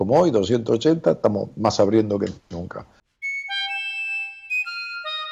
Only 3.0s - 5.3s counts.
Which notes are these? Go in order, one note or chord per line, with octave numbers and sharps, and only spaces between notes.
C#7
G5
E7
D#7
F6
D#5